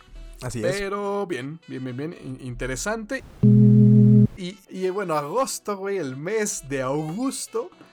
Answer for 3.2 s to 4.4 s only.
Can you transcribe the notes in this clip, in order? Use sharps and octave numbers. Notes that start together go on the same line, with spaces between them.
B2 G#3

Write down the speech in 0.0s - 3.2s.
Así es. Pero bien, bien, bien, bien, in- interesante.